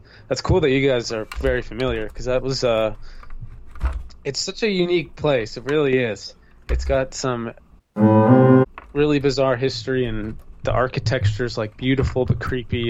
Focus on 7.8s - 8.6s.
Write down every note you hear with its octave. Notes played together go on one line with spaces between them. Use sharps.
A2
C3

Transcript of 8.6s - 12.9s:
really bizarre history, and the architecture is like beautiful but creepy.